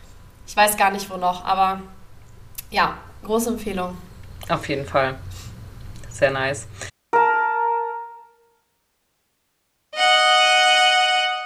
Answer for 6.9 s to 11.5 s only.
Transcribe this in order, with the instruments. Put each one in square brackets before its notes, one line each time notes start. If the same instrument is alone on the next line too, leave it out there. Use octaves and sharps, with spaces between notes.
[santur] A#4 A5
[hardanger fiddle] D#5 F#5